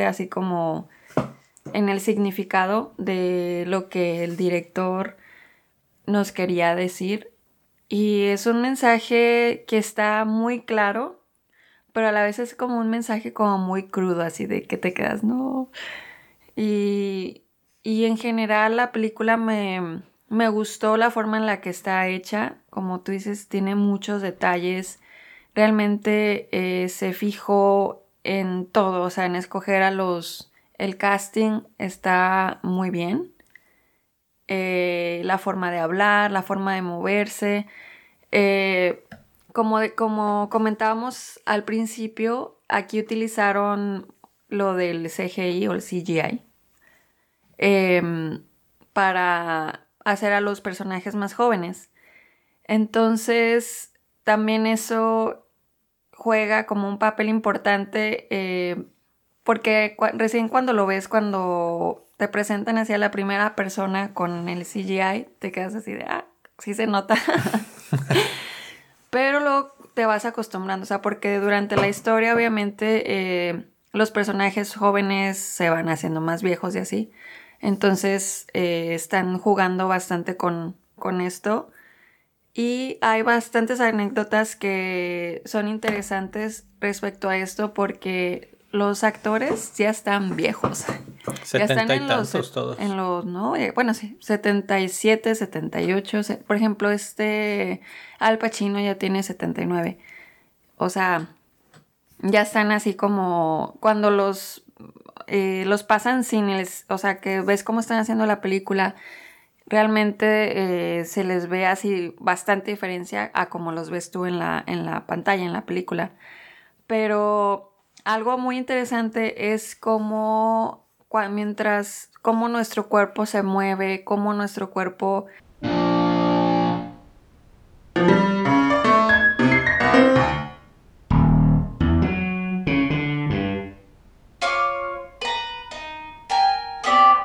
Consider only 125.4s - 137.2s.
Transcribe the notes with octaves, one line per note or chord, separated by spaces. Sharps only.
A#2 F3 D4
F3
G3
C#3
D5
A3
G#6
C3
C7
A#6
C2
C4
D2
D#1
E2
F#3
C#3
D3
G2
F4 C#5 D6 F6
B4 A#5
D#4
A#4 G5 G#5
B3 C4 G4 D5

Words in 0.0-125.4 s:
así como en el significado de lo que el director nos quería decir. Y es un mensaje que está muy claro, pero a la vez es como un mensaje como muy crudo, así de que te quedas, no. Y, y en general la película me, me gustó la forma en la que está hecha. Como tú dices, tiene muchos detalles. Realmente eh, se fijó en todo, o sea, en escoger a los... El casting está muy bien. Eh, la forma de hablar, la forma de moverse. Eh, como, como comentábamos al principio, aquí utilizaron lo del CGI o el CGI em, para hacer a los personajes más jóvenes. Entonces, también eso juega como un papel importante eh, porque recién cuando lo ves, cuando te presentan hacia la primera persona con el CGI, te quedas así de, ah, sí se nota. Pero luego te vas acostumbrando, o sea, porque durante la historia obviamente eh, los personajes jóvenes se van haciendo más viejos y así. Entonces eh, están jugando bastante con, con esto. Y hay bastantes anécdotas que son interesantes respecto a esto porque los actores ya están viejos. ya están en los, todos. En los, ¿no? Eh, bueno, sí, 77, 78. Por ejemplo, este Al Pacino ya tiene 79. O sea, ya están así como cuando los, eh, los pasan sin el, o sea, que ves cómo están haciendo la película, realmente eh, se les ve así bastante diferencia a como los ves tú en la, en la pantalla, en la película. Pero algo muy interesante es cómo mientras cómo nuestro cuerpo se mueve, cómo nuestro cuerpo,